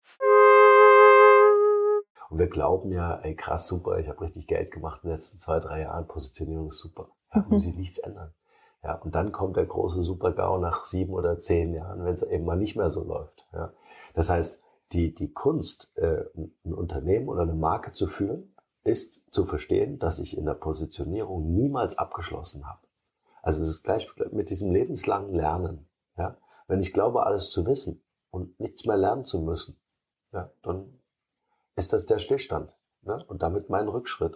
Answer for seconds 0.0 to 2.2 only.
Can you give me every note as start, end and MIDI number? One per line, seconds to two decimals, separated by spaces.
0.23 1.98 68
0.23 1.52 72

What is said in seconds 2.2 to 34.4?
Und wir glauben ja, ey krass, super, ich habe richtig Geld gemacht in den letzten zwei, drei Jahren, Positionierung ist super. Ja, Mhm. Muss ich nichts ändern. Ja, und dann kommt der große Super-GAU nach sieben oder zehn Jahren, wenn es eben mal nicht mehr so läuft. Ja. Das heißt, die, die Kunst, äh, ein Unternehmen oder eine Marke zu führen, ist zu verstehen, dass ich in der Positionierung niemals abgeschlossen habe. Also es ist gleich mit diesem lebenslangen Lernen. Ja? Wenn ich glaube, alles zu wissen und nichts mehr lernen zu müssen, ja, dann ist das der Stillstand. Ne? Und damit mein Rückschritt.